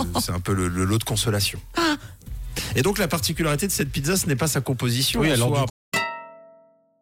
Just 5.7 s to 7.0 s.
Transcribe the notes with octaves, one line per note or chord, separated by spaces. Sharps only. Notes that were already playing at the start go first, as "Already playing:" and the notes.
E5 A#5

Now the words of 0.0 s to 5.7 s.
c'est un peu le, le lot de consolation. Et donc la particularité de cette pizza, ce n'est pas sa composition, Oui, en alors, soi, du coup.